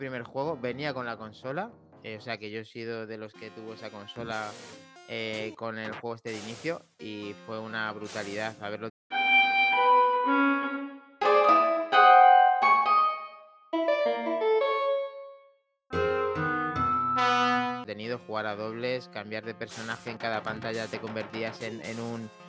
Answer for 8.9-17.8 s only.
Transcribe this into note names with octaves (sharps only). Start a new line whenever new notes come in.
G5
B4 B5
C#4
G#4 C5 D5
E4 D#6
C5 D#5 F#5 G5
G#5 C#6
D#5
E4
D5
A#3
E4
A4
C#5
C4 G#4 A#4 C5
D#3 B3
B2 E6
B3